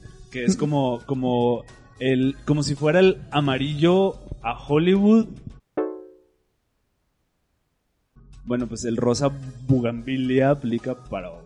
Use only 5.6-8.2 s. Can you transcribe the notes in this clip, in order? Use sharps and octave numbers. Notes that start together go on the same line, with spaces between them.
D#4 F#4 A4 C5 C#5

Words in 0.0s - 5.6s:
que es como como el como si fuera el amarillo a Hollywood